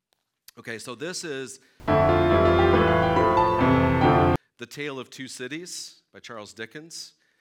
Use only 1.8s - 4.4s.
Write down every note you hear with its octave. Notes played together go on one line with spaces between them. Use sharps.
F2 D3 A3 E4
F4
F2 E3 G3 E4
F4
G4
A2 E3 A3 B4
F5
G5
A2 F3 A3 B5
A5
F2 C3 E3
F2 D3 F3 A3 G5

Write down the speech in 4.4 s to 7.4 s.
The Tale of Two Cities by Charles Dickens.